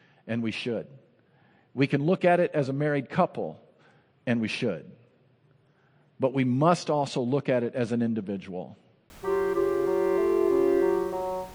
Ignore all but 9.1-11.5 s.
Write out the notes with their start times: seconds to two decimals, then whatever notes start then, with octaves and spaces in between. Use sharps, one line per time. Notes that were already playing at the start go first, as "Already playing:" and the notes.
9.23 F#3 F4 G4
9.55 C#3 F4 G4
9.87 F#3
10.18 A3
10.49 C#3
10.81 F#3
11.12 F#3